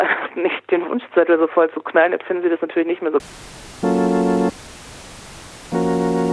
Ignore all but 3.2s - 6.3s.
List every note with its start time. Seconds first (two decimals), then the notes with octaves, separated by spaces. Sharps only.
3.83 F#3 A#3 C#4 F4 A4
5.72 F3 A#3 C#4 F#4 A#4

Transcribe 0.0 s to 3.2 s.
nicht den Wunschzettel so voll zu knallen, dann finden Sie das natürlich nicht mehr so